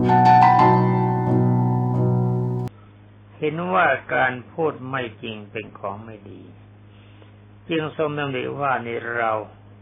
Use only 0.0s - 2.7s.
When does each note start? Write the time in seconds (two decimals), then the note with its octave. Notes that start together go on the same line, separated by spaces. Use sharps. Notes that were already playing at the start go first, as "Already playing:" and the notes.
Already playing: B2 F#3 B3 D#4
0.08 F#5 A5
0.25 F#5 A5
0.41 G5 B5
0.58 B2 F#3 B3 D#4 A5 C6
1.26 B2 F#3 B3 D#4
1.94 B2 F#3 B3 D#4